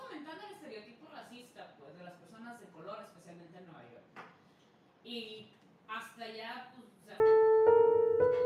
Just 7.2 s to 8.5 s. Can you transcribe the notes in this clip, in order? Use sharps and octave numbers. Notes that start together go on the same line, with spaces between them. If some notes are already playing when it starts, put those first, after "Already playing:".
Already playing: A4
A#4
B4